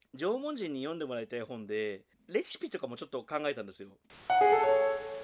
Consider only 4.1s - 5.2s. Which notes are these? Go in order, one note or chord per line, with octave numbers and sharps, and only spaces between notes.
F#5
G#4
A4
C#5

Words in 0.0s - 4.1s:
縄文人に読んでもらいたい本でレシピとかもちょっと考えたんですよ。